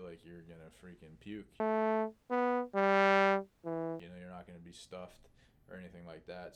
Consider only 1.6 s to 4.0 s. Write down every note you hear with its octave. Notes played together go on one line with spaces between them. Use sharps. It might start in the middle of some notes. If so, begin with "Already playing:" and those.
Already playing: A3
B3
G3
E3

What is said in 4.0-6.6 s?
You know, you're not gonna be stuffed or anything like that.